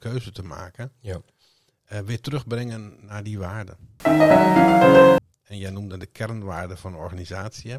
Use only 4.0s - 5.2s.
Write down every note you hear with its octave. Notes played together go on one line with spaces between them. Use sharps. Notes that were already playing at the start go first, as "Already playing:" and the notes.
D#3 E5
D#5
F#3 E5
E3 F5
F5
C#3 C5
C5